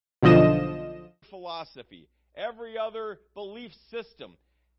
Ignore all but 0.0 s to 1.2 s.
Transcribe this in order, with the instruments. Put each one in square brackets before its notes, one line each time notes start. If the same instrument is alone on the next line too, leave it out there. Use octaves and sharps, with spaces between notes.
[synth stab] B1 D3 F3 D#5 E7